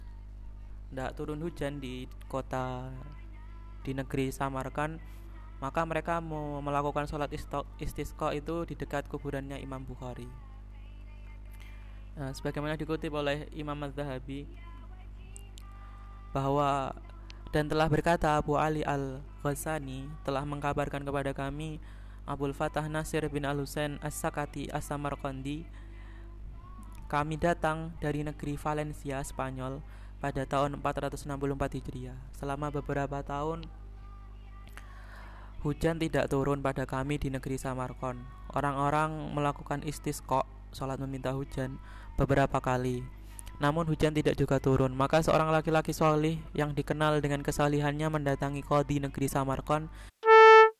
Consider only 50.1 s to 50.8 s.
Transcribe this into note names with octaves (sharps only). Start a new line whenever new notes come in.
A4